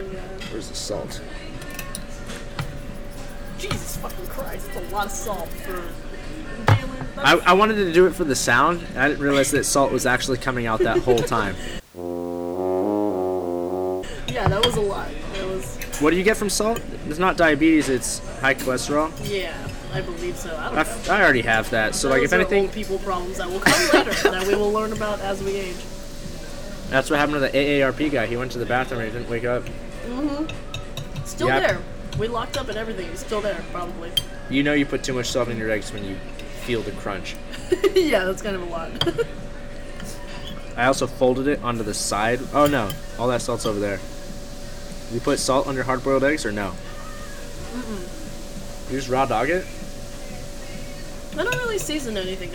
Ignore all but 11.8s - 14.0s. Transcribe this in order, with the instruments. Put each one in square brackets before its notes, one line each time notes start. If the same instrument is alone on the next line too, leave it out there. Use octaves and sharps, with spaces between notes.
[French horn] F2
F#2
G#2
F#2
F2
F#2